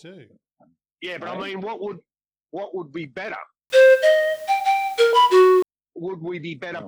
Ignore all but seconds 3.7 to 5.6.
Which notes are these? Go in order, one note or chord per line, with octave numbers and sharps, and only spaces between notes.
C5
D#5
G5
G5
A#4
B5
F#4